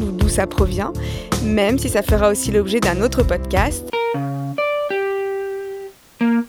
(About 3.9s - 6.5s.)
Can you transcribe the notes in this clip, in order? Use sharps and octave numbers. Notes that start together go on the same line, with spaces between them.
A#4
C#3
D5
G4
A#3